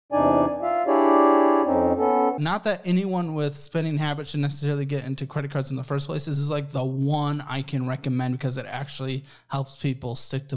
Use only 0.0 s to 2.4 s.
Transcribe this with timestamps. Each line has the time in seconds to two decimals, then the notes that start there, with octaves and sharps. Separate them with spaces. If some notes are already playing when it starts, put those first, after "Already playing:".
0.12 E2 C3 D4 D#4 D5 G#5
0.62 F4 E5 F5
0.87 D4 E4 G4 G#4 C#5 D5
1.65 F2 C4 C#4 D#4
1.98 B3 C#4 A4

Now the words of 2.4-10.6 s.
Not that anyone with spending habits should necessarily get into credit cards in the first place. This is like the one I can recommend because it actually helps people stick to